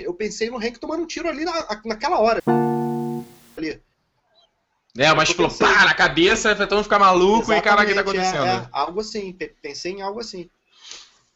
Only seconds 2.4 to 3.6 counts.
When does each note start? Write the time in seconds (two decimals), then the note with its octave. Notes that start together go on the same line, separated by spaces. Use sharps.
2.47 D3 A#3 F4 F#5 A5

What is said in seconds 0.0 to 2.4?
eu pensei no Hank tomando um tiro ali na, naquela hora